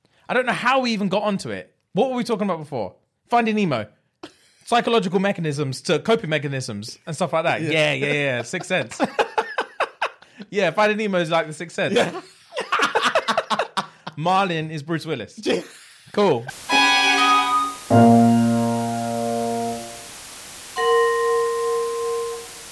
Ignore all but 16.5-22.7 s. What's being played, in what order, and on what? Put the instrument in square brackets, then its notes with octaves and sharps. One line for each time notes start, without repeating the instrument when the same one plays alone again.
[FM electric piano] C#4 B5 [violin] G4 F#5 [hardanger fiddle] G#5
[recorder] D#6
[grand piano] A#2 F5
[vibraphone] A#4 F#5 C6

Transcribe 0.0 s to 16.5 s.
I don't know how we even got onto it. What were we talking about before? Finding Nemo. Psychological mechanisms to coping mechanisms and stuff like that. Yeah, yeah, yeah. Sixth Sense. yeah, Finding Nemo is like the Sixth Sense. Marlin is Bruce Willis. Cool.